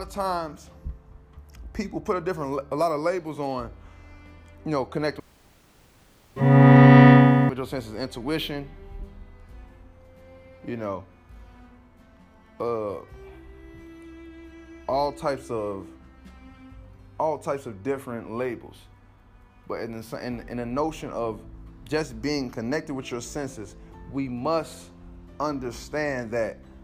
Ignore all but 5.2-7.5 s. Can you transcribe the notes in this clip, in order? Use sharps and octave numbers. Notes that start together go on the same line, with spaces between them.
C#3 B3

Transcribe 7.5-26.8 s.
with your senses, intuition, you know, uh, all types of all types of different labels. But in the, in, in the notion of just being connected with your senses, we must understand that